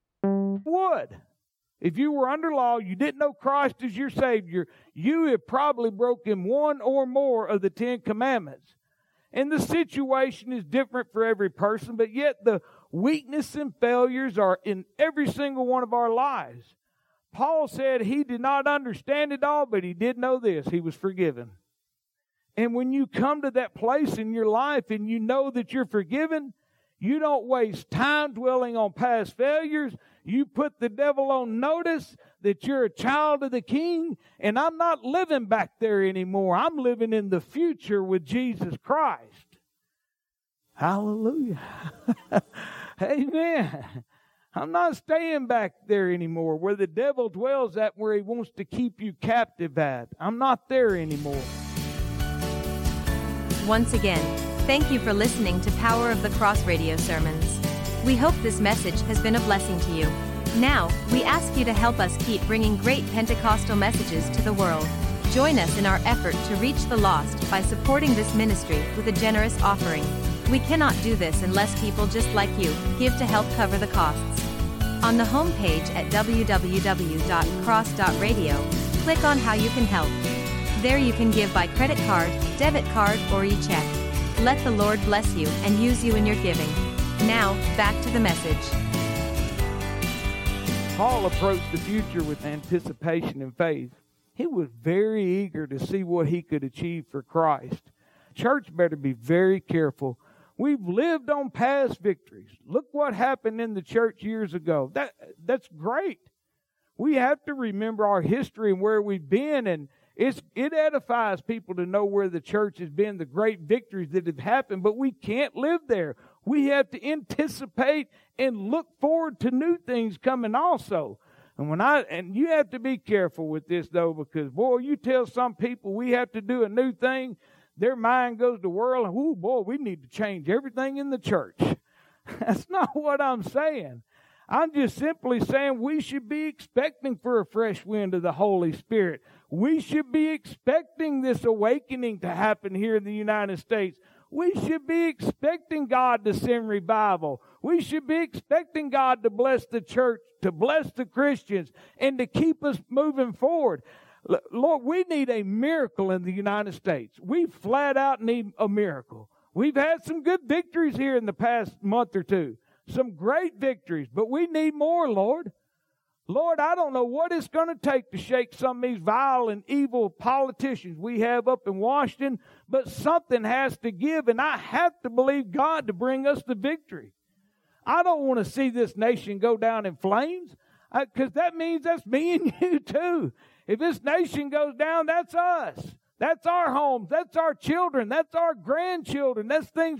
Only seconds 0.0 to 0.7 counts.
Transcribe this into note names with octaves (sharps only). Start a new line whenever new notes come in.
G3